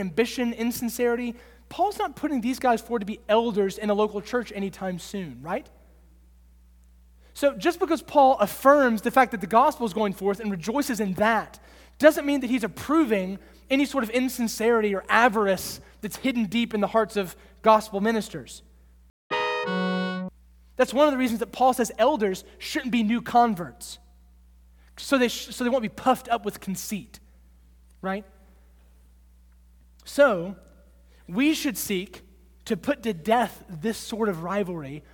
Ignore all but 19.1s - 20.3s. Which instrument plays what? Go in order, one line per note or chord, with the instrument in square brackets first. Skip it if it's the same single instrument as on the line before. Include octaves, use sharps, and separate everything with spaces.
[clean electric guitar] G#4 B4 A#5 [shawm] D#5
[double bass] F#3 [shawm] F#4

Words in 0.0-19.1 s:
ambition, insincerity, Paul's not putting these guys forward to be elders in a local church anytime soon, right? So just because Paul affirms the fact that the gospel is going forth and rejoices in that doesn't mean that he's approving any sort of insincerity or avarice that's hidden deep in the hearts of gospel ministers.